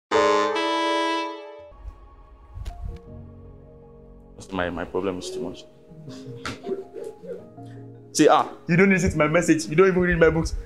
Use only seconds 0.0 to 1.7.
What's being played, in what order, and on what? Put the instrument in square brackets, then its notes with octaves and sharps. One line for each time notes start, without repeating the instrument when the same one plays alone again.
[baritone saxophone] G#2 [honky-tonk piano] G#4 A4 D5
[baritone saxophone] E4